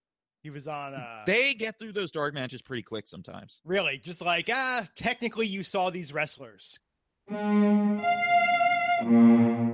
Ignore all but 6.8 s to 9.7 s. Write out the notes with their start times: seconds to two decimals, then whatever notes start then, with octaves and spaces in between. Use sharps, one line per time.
7.30 G#3
8.00 F5
9.04 A#2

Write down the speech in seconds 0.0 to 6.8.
he was on. Uh, they get through those dark matches pretty quick sometimes. Really, just like ah, technically you saw these wrestlers.